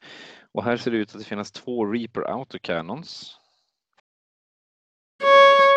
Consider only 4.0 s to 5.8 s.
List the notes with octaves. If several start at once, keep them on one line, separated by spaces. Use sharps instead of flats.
C#5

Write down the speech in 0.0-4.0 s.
Och här ser det ut att det finns två Reaper Autocannons.